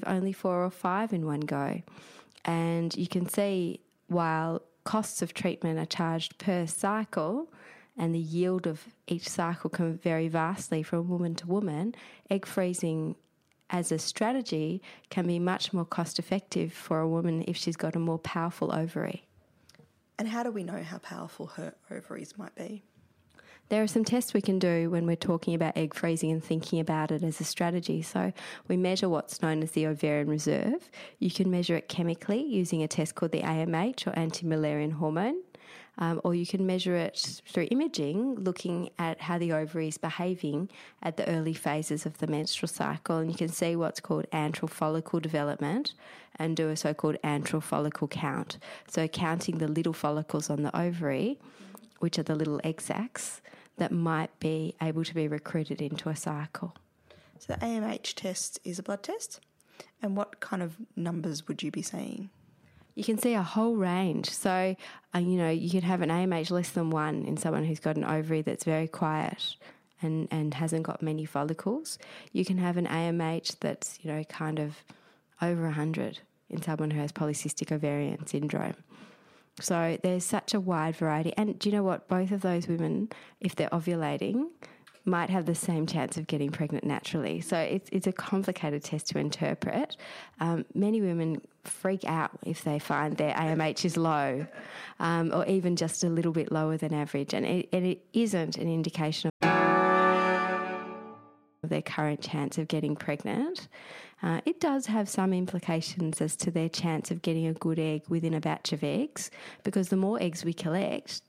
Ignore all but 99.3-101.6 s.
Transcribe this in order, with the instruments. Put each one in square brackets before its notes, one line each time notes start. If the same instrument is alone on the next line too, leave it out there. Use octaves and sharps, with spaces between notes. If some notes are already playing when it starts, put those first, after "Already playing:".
[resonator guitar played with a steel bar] A2 E3 G#5 [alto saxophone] F#3 [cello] D4